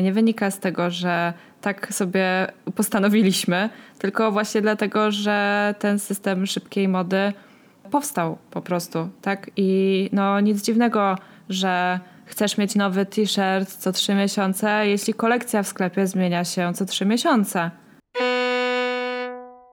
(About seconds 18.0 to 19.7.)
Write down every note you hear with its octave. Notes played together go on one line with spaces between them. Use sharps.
B3